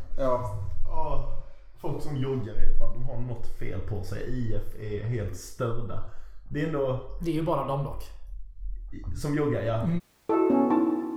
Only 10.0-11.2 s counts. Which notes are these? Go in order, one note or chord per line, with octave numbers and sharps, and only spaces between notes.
E4 F#4 A4 D#5 E5
B3 C#4
D#4 E4 A5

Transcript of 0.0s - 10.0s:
Ja, Ja, folk som joggar, är fan, de har något fel på sig. IF är helt störda. Det är ändå, Det är ju bara dem dock. som joggar ja.